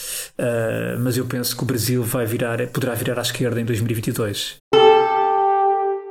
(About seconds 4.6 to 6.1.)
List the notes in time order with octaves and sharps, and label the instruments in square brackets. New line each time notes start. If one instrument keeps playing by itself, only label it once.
[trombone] G4 [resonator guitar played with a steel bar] A4